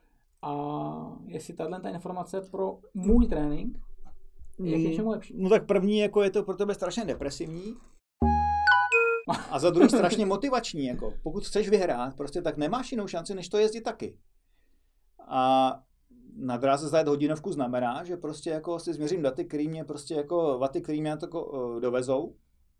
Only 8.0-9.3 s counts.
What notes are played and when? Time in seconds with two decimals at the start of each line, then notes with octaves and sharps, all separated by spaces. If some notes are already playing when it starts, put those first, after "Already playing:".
8.22 D#2 G#5
8.67 B5 F#6
8.92 A#4 D#7